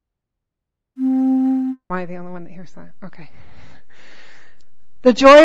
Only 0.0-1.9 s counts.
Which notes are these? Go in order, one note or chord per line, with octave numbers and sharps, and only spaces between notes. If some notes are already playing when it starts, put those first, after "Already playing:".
C4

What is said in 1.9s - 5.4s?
I the only one that hears that? Okay. The joy